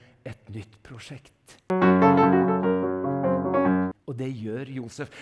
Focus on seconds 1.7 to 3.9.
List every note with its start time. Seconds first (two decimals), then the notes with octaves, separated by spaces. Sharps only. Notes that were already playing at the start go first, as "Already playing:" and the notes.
Already playing: F#3
1.82 F#2 F#4
2.01 C#3 A4
2.17 A4
2.22 F#2
2.32 F#4
2.42 F#2
2.48 A4
2.63 F#2 A#4
2.83 F#3
3.04 C#3
3.23 F#2 C4
3.45 F#3
3.54 C#4
3.65 F#2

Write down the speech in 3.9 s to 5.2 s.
Og det gjør Josef.